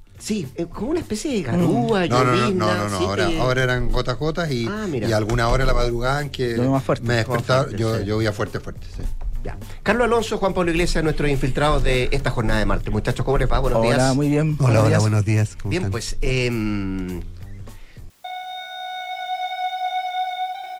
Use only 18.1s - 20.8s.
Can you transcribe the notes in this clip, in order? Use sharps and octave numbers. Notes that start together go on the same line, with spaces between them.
F#5
G5
F#5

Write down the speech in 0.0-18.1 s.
Sí, eh, como una especie de garúa, No, no, no, no, no, Ahora, que- ahora eran gotas gotas y, Ah, y alguna hora en la madrugada en que fuerte, me despertaba, fuerte, yo sí. llovía fuerte, fuerte, sí. Ya. Carlos Alonso, Juan Pablo Iglesias, nuestros infiltrados de esta jornada de martes. Muchachos, ¿cómo les va? Buenos Hola, días. muy bien. Hola, hola, buenos días. ¿cómo Bien, están? pues, em,